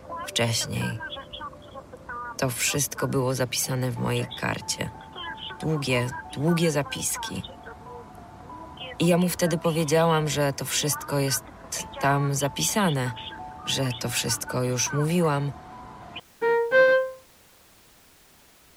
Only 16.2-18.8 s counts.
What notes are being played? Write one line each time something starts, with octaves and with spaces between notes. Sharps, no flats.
A#4
C5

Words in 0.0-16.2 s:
wcześniej. To wszystko było zapisane w mojej karcie. Długie, długie zapiski. I ja mu wtedy powiedziałam, że to wszystko jest tam zapisane, że to wszystko już mówiłam.